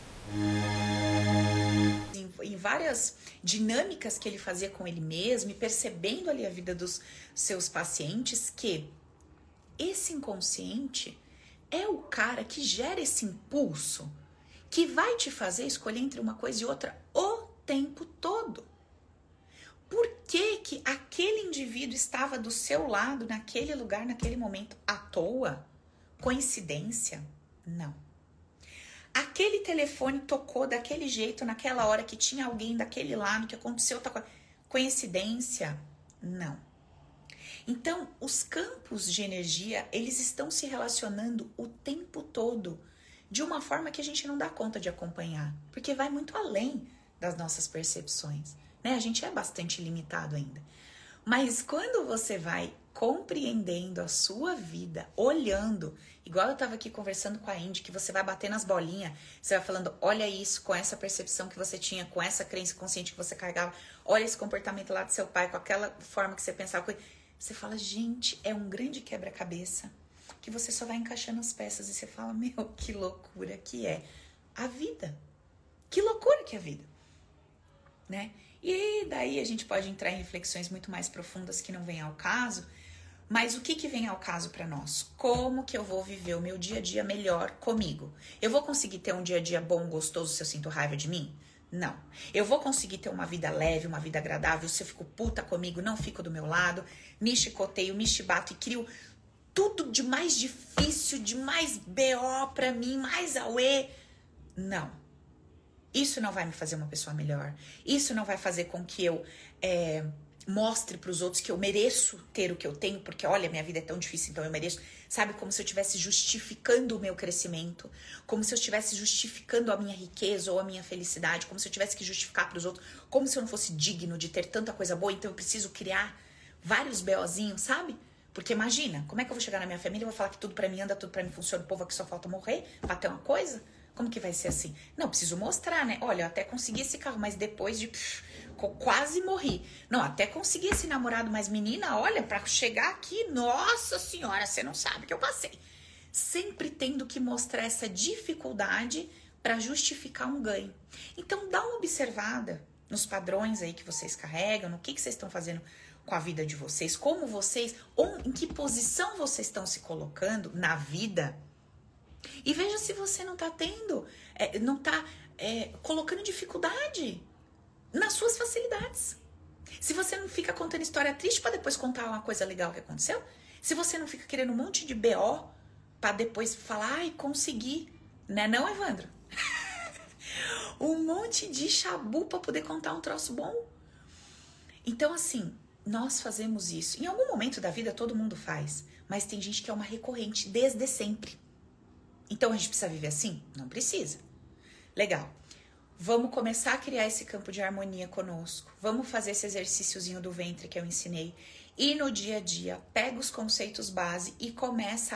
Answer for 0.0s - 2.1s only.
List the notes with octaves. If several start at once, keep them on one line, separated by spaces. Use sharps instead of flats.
G#2 D#4 G#5 A6 C7